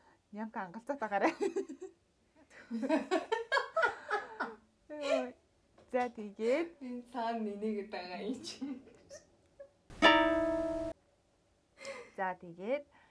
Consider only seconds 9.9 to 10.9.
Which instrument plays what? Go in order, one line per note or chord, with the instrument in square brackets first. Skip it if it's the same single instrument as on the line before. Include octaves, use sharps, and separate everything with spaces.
[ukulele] D#4 E4 D5 A#5